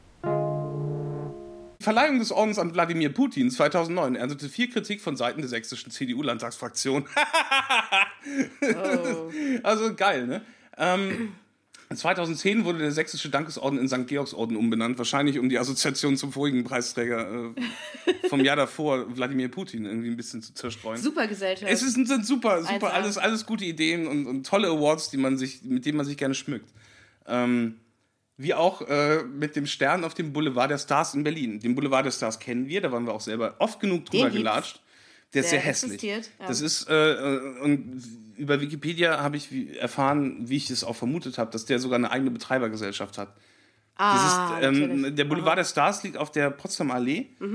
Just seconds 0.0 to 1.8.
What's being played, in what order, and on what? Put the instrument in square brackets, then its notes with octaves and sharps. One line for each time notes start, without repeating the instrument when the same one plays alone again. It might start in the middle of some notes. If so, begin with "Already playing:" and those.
[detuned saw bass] D3 [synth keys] G#3 F4